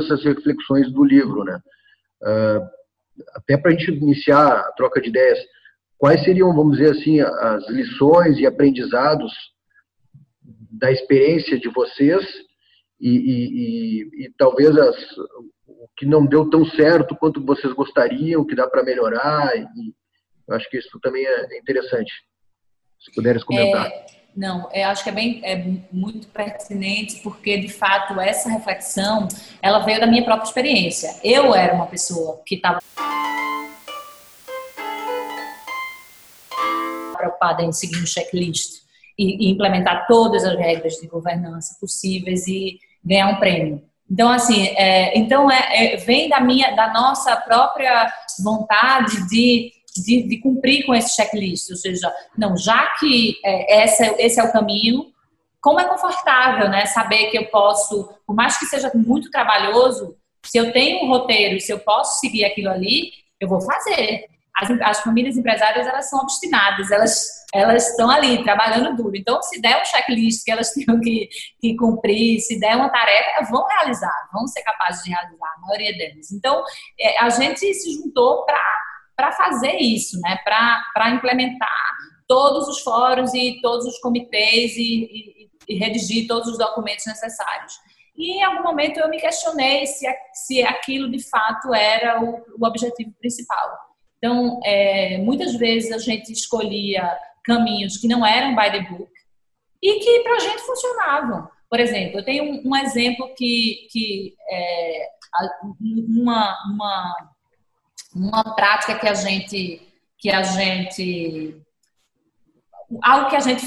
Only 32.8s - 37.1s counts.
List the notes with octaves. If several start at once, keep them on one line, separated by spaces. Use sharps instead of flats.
A3 D4 F4 G#4 D6
C6
B5
C6
D5
C5
A3 D4 G#4 A4
A4
B4
B5
A5
C6
C6
A3 C4 E4 D6